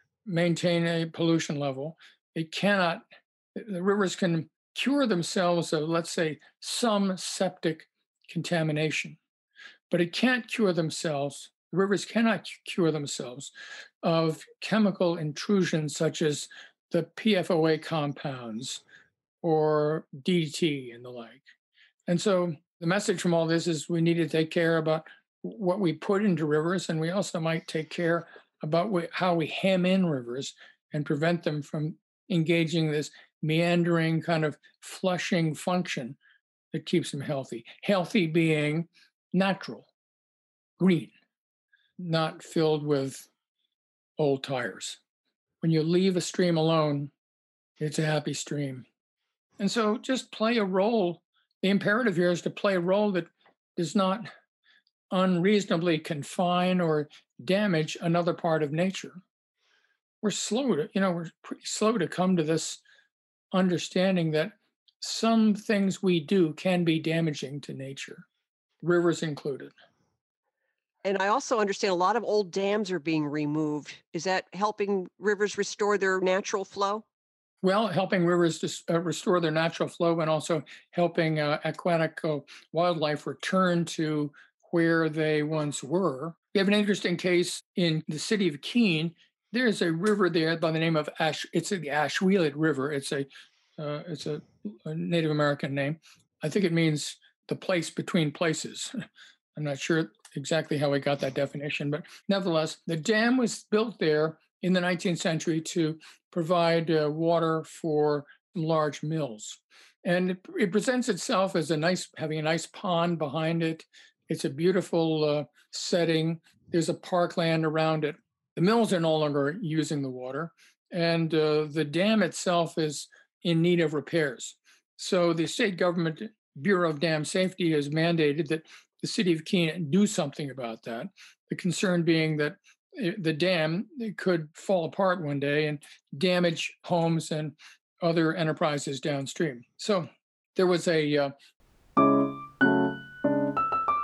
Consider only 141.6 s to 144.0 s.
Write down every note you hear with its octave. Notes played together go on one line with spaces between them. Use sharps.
C#3 G#3 C#4 E4 D6
C#3 F#3 A3 F#6
C#3 G#3 D4
E6
E6
D6